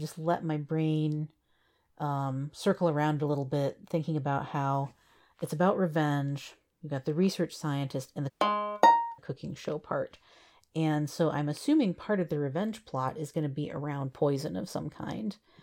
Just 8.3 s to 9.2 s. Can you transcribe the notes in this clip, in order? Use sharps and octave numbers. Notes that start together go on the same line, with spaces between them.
G#3
A#5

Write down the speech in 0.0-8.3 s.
just let my brain um, circle around a little bit, thinking about how it's about revenge. You got the research scientist and the